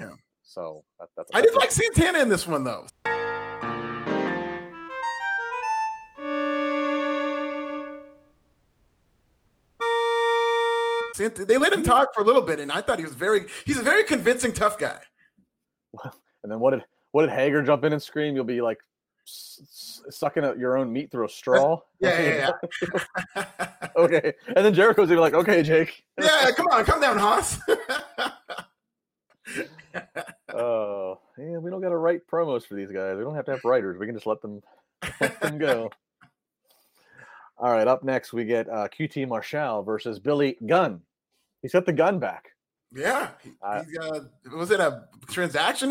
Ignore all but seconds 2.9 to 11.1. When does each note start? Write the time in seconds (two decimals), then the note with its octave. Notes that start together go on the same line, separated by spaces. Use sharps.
3.05 G#1 A#4 A5 G#6 A#6 C#7
3.61 D2 A#2 D6
4.06 D#3 G3 A3 C4 D#4
4.25 D#2 F3 A6
4.70 E4
4.89 C5
5.03 A#5
5.20 G5
5.39 A#4
5.51 B4
5.62 A5
6.19 D4 C#5
9.81 A#4 D6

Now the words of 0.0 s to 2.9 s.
Yeah. So that, that's. I did like Santana in this one though.